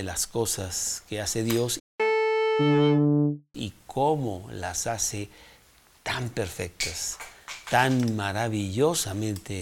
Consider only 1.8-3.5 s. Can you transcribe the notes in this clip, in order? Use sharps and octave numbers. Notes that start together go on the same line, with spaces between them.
A4
D3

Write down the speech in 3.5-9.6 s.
y cómo las hace tan perfectas, tan maravillosamente